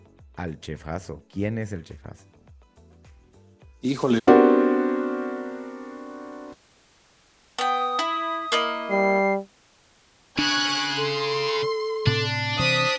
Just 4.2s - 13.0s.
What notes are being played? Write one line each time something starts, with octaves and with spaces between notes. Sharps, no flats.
B3 C4 D4 F#4 G4 A#4
B3 G5 D#6
E4
A#3 E4 D#5
G3 C7
C#3 D4 C#6 F#6 G#6
A4 C6
A2 C3 D4
C3 E3 C5 D#6 B6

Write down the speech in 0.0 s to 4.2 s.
al chefazo. ¿Quién es el chefazo? Híjole,